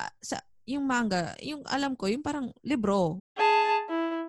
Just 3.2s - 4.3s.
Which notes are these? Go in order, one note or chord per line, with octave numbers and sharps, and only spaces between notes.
G#4 A5
E4